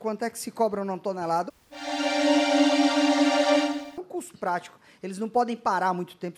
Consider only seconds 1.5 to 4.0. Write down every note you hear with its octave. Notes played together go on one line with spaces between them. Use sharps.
C#4 D4 D5 F5 G5 A#5